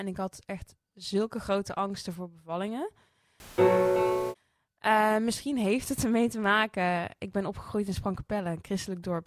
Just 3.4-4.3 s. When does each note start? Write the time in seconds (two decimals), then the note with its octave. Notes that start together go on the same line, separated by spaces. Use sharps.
3.58 B2 F#3 A3
3.96 A3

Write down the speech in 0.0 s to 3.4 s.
En ik had echt zulke grote angsten voor bevallingen.